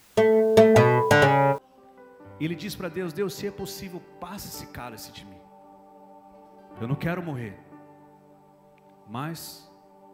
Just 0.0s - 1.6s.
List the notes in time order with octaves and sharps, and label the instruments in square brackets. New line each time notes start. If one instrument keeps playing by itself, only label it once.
[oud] A3
A3
B2
D3
C#3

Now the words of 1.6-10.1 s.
Ele diz para Deus: Deus, se é possível, passa esse cálice de mim. Eu não quero morrer, mas